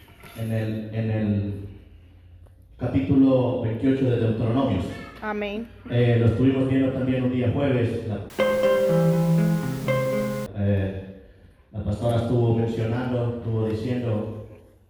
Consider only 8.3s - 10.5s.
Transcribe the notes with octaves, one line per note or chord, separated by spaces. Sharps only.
G#2 C5
G3 C5
E3
E3
G#3
C3
C3 C5
G#3